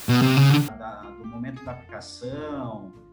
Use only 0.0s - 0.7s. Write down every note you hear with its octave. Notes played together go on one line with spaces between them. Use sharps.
B2
C3
C#3
D3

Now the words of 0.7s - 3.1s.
Da, do momento da aplicação,